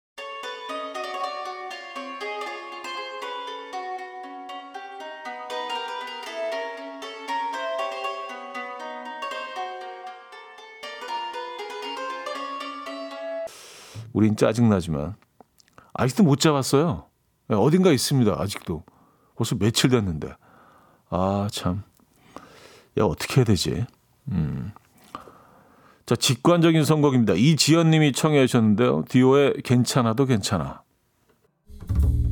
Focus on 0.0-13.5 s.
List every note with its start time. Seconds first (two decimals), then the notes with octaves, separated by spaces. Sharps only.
0.18 A4 C#5
0.43 A4 B4
0.69 C#4 D#5
0.94 F#4 D#5
1.04 D5
1.14 C#5
1.20 F#4 D5
1.45 F#4
1.71 F4 C#5
1.95 C4 C#5
2.21 G#4 D#5
2.41 D5
2.46 F4 C#5
2.72 F4
2.84 C5
2.97 G#4
3.22 C#4 B4
3.47 A4
3.73 F#4
3.98 F#4
4.23 C#4
4.49 C#4
4.74 G4
5.00 D#4
5.25 B3
5.50 D#4 B4
5.70 A#4
5.75 G4
5.88 B4
6.01 B3
6.07 A#4
6.23 A#4
6.26 E4 A4
6.52 C#4 A#4
6.77 C#4
7.02 C#4 A4
7.28 C#4 A#4
7.53 E4 C5
7.78 G4 C#5
7.92 C5
8.04 G4 C#5
8.29 B3
8.55 B3
8.80 D#4
9.05 D#4
9.22 C#5
9.31 D#4 C5
9.56 F#4
9.81 A#3
10.07 A#3
10.32 A4
10.58 A4
10.83 A#3 D5
11.01 B4
11.08 F4 A#4
11.33 F4 B4
11.59 G#4 A#4
11.70 B4
11.82 C#4 A#4
11.97 C5
12.10 F4
12.26 D5
12.35 C#4 C#5
12.60 C#4 D5
12.86 C#4 E5
13.11 C#4